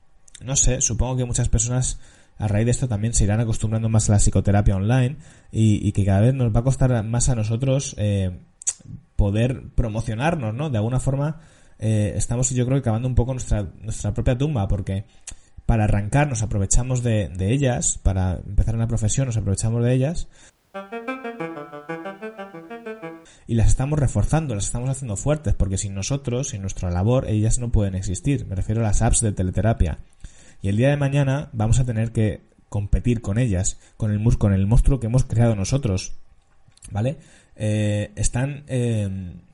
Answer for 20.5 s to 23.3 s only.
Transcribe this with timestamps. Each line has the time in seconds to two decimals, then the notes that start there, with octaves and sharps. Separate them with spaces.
20.75 G3
20.92 A#3
21.08 C4
21.24 A#3
21.40 E3
21.56 D3
21.73 D3
21.89 E3
22.05 G3
22.22 A3
22.38 G3
22.54 E3
22.70 A#3
22.86 A3
23.02 E3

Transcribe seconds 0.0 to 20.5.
no sé, supongo que muchas personas a raíz de esto también se irán acostumbrando más a la psicoterapia online y, que cada vez nos va a costar más a nosotros eh, poder promocionarnos, ¿no? De alguna forma eh, estamos yo creo que cavando un poco nuestra, nuestra propia tumba porque para arrancar nos aprovechamos de, ellas, para empezar una profesión nos aprovechamos de ellas